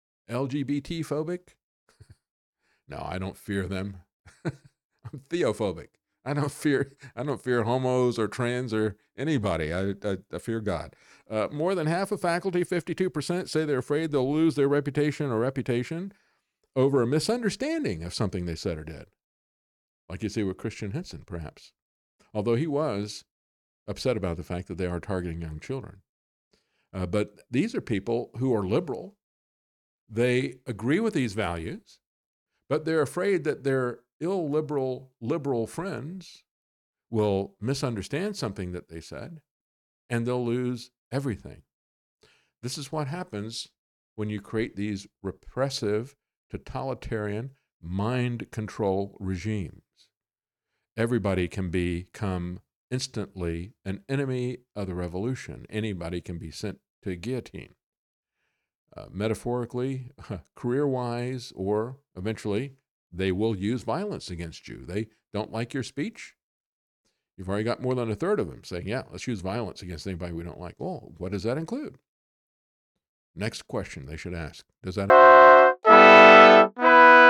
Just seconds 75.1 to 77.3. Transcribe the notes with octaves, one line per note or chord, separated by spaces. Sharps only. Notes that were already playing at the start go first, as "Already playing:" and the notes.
Already playing: D4 F#4 C5 E5
G3 B3 E4 A4 E5
B3 E4 B4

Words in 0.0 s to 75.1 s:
LGBT phobic. no, I don't fear them. I'm theophobic. I don't fear. I don't fear homos or trans or anybody. I, I, I fear God. Uh, more than half of faculty, 52%, say they're afraid they'll lose their reputation or reputation over a misunderstanding of something they said or did. Like you see with Christian Henson, perhaps. Although he was upset about the fact that they are targeting young children. Uh, but these are people who are liberal. They agree with these values, but they're afraid that their illiberal liberal friends will misunderstand something that they said and they'll lose everything. This is what happens when you create these repressive, totalitarian, mind control regimes. Everybody can become instantly an enemy of the revolution. Anybody can be sent to guillotine. Uh, metaphorically, career wise, or eventually, they will use violence against you. They don't like your speech. You've already got more than a third of them saying, yeah, let's use violence against anybody we don't like. Well, what does that include? Next question they should ask Does that